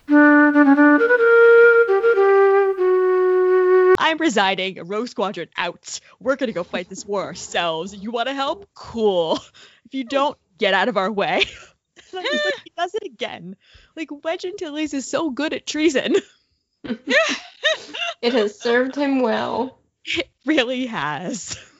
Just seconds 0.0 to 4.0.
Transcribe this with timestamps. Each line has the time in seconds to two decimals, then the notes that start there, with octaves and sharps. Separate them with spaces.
0.09 D4
0.54 D4
0.65 C#4
0.76 D4
0.99 A#4
1.08 B4
1.18 A#4
1.88 G4
2.02 A#4
2.15 G4
2.78 F#4